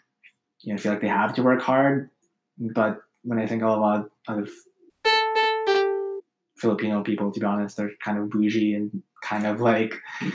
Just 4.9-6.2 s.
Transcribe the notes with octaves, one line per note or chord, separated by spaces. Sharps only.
A4
A4
G4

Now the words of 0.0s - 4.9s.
you know, feel like they have to work hard. But when I think of a lot of